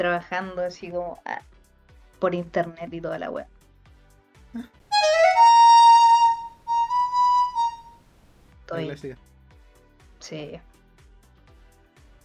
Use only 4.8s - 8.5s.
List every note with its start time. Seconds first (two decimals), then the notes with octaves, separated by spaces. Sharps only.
4.92 G#5
5.02 D#5
5.13 E5
5.24 F#5
5.35 A#5
6.67 A#5
6.89 B5
7.11 B5
7.55 A#5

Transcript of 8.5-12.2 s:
Estoy, sí,